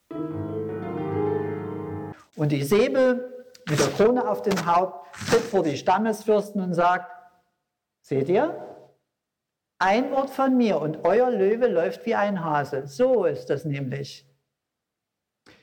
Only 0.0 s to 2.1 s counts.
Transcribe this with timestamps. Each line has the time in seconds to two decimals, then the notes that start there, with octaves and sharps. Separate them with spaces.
0.11 D#3 E4
0.30 G#2
0.49 A3
0.69 F#3
0.82 F4
0.88 D#3
0.97 G4
1.07 G#2
1.12 G#4
1.26 A3 A4
1.45 F#3
1.65 D#3
1.84 G#2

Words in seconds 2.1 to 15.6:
Und Isabel mit der Krone auf dem Haupt tritt vor die Stammesfürsten und sagt, Seht ihr? Ein Wort von mir und euer Löwe läuft wie ein Hase. So ist das nämlich.